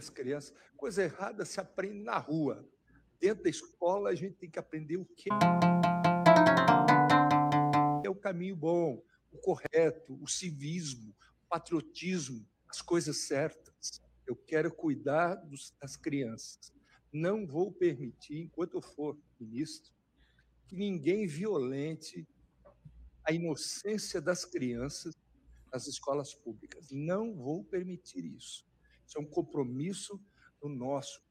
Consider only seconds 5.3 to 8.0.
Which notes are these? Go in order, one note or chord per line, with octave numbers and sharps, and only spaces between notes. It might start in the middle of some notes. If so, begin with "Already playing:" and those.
Already playing: C3 G#3
F3
F3
F3
F3
F3 E4
D#4
C3 C#4
C4
D3 A#3
D3 B3
D3 C4
D3
D3
D3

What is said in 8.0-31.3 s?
é o caminho bom, o correto, o civismo, o patriotismo, as coisas certas. Eu quero cuidar dos, das crianças não vou permitir, enquanto eu for ministro, que ninguém violente a inocência das crianças nas escolas públicas. Não vou permitir isso. Isso é um compromisso do nosso